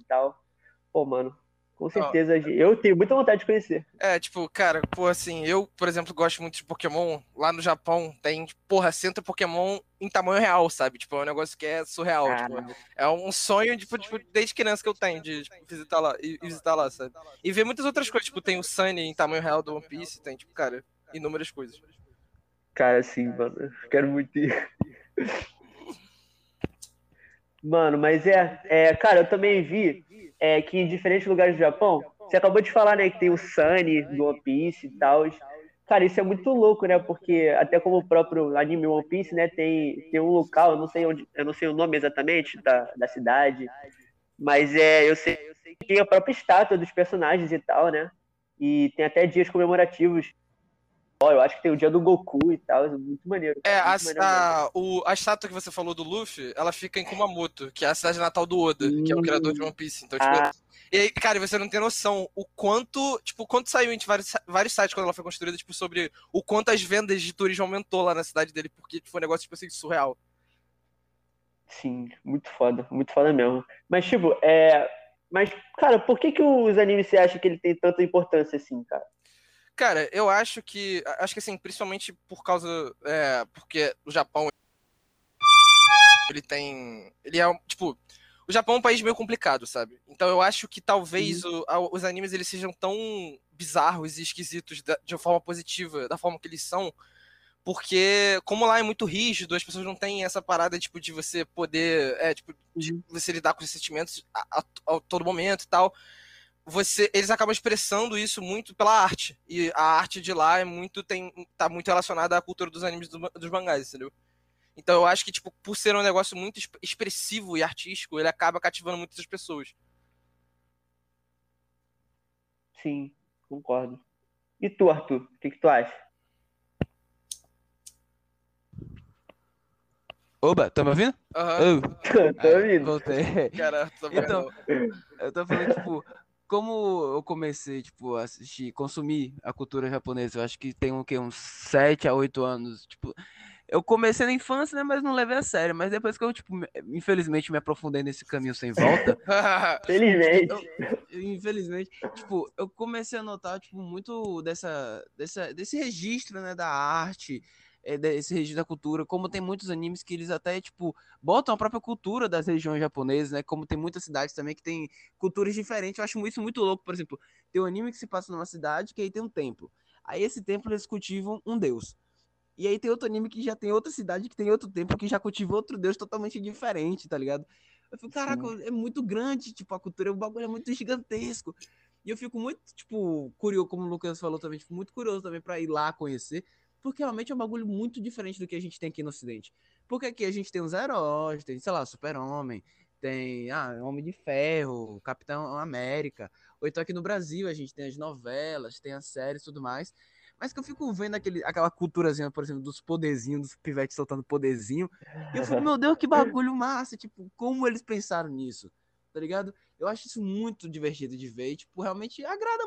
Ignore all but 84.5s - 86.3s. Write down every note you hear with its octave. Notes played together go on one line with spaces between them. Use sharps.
D6
G#5